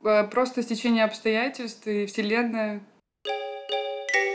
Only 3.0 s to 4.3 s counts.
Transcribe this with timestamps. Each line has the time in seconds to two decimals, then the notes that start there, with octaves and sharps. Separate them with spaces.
3.25 G#4 C#5 G5
3.69 G#4 C#5 G5
4.09 B6
4.14 G4 B4 G5 A#6 C#7